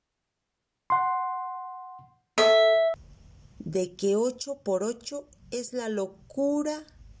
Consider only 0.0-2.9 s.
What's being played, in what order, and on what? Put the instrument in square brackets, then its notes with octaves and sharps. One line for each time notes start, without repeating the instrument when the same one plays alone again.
[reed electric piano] F#5 C6
[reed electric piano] A4 [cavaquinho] E5